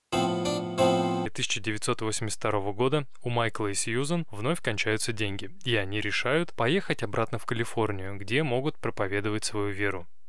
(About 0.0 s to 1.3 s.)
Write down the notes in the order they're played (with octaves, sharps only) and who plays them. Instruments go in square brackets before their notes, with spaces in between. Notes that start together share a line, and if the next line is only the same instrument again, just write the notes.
[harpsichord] A2 F3 B3 C4 C5
D4 D5
A2 F3 B3 C4 C5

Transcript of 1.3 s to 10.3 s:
1982 года у Майкла и Сьюзан вновь кончаются деньги, и они решают поехать обратно в Калифорнию, где могут проповедовать свою веру.